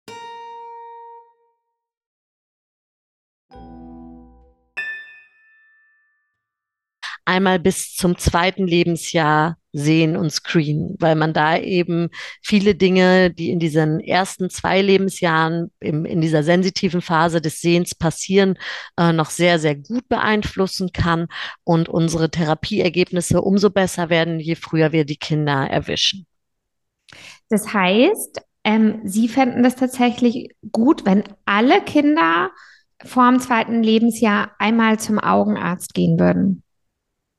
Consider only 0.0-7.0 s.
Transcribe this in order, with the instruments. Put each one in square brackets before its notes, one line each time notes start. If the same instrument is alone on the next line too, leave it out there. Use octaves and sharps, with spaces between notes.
[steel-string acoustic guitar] A#4
[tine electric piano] A#1 B4 G5 [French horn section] E3 B3
[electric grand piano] A6 D#7 E7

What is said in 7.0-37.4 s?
einmal bis zum zweiten Lebensjahr sehen und screenen, weil man da eben viele Dinge, die in diesen ersten zwei Lebensjahren im, in dieser sensitiven Phase des Sehens passieren, äh, noch sehr, sehr gut beeinflussen kann und unsere Therapieergebnisse umso besser werden, je früher wir die Kinder erwischen. Das heißt, ähm, Sie fänden das tatsächlich gut, wenn alle Kinder vor dem zweiten Lebensjahr einmal zum Augenarzt gehen würden.